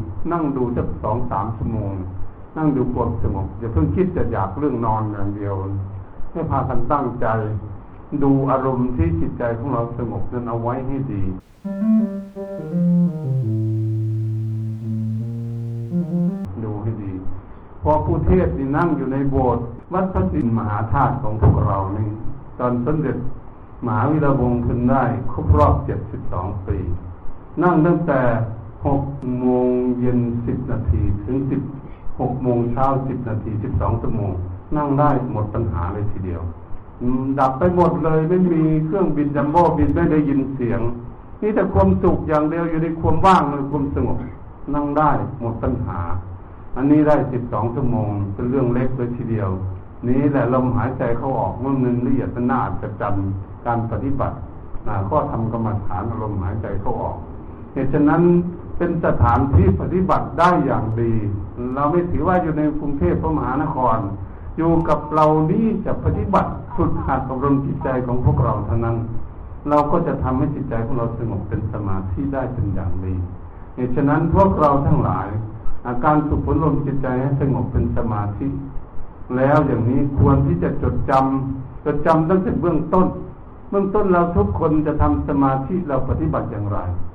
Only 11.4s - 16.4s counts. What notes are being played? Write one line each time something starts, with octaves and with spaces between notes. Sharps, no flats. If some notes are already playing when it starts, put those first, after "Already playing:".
G3
A3
G3
G3
G3
D#3
F3
D#3
C3
A2
A#2
A2
A#2
F3
D#3
F3
G3